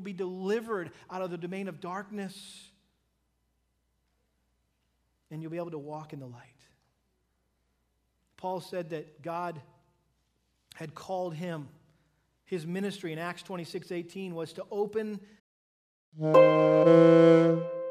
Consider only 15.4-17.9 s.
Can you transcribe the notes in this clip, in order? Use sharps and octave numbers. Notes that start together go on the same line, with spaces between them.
D#3
C5 C6
E3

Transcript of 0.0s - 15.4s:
be delivered out of the domain of darkness. And you'll be able to walk in the light. Paul said that god had called him. His ministry in acts 26 18 was to open